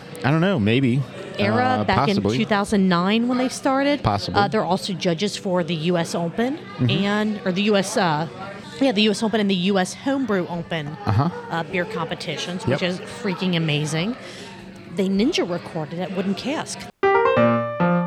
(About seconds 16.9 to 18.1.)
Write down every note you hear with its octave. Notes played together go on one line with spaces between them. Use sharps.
G4
A#4
C5
A#2 D5
F3